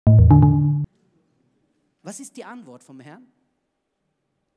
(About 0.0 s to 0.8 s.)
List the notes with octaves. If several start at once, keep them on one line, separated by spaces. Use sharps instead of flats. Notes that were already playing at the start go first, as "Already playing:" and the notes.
A2
E2
D3
D3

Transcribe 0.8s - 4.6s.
Was ist die Antwort vom Herrn?